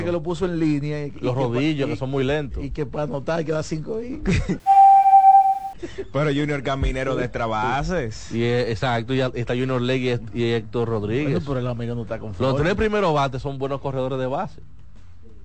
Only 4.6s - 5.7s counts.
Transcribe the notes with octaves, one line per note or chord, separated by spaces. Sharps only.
G5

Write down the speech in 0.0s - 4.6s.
que lo puso en línea. Y, y Los que rodillos, que son muy lentos. Y que para anotar queda cinco y